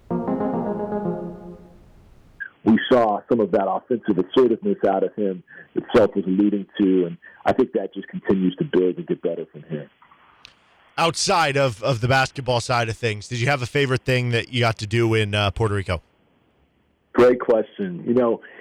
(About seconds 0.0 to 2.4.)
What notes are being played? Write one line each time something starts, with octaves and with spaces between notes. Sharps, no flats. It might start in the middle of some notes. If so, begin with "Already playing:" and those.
F3 A#3
G#3 C4
G#3 C4
F3 A#3
G#3
G#3
G#3
F3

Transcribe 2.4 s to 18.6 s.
We saw some of that offensive assertiveness out of him that Self was alluding to. And I think that just continues to build and get better from here. Outside of, of the basketball side of things, did you have a favorite thing that you got to do in uh, Puerto Rico? Great question. You know,